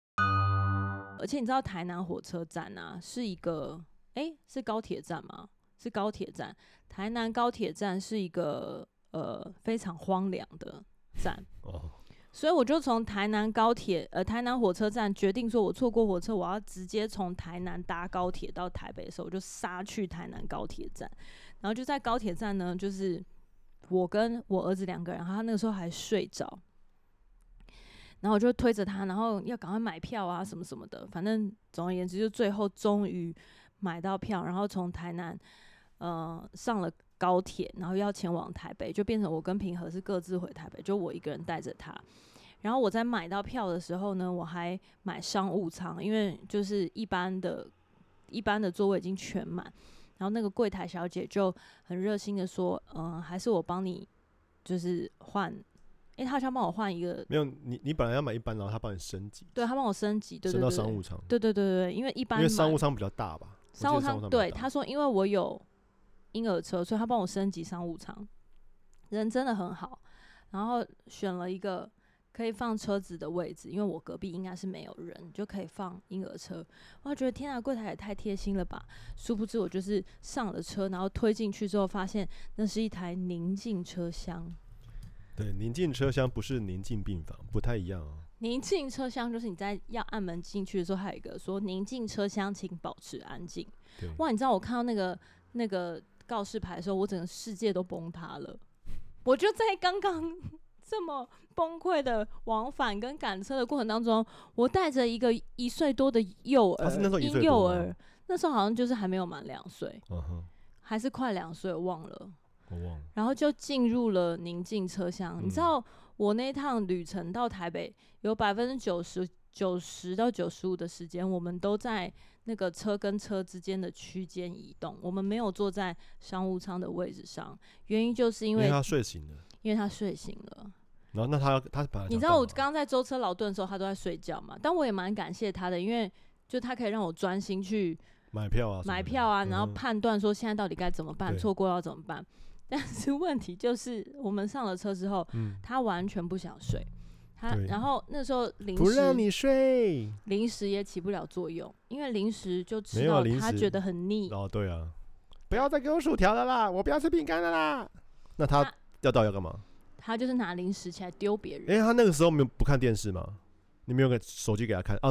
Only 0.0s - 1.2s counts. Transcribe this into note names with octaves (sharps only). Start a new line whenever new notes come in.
G2 D#6 F#6